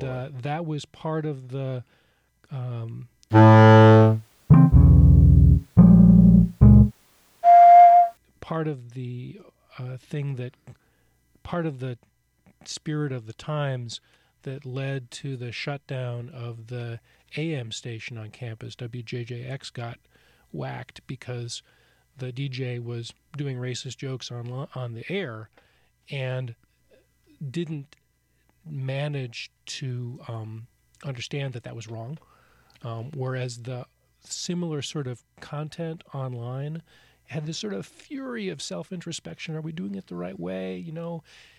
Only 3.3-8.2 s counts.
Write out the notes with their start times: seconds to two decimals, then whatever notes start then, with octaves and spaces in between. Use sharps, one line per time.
3.34 A2
4.50 C#3 E3 G#3 C4
4.72 B1 E2 C#3
5.77 A#1 F3 G3 G#3
6.61 C#2 A#2 G#3
7.45 F5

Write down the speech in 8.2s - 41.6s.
part of the uh, thing that part of the spirit of the times that led to the shutdown of the AM station on campus. WJJX got whacked because the DJ was doing racist jokes on on the air and didn't manage to um, understand that that was wrong. Um, whereas the similar sort of content online had this sort of fury of self introspection. Are we doing it the right way? You know,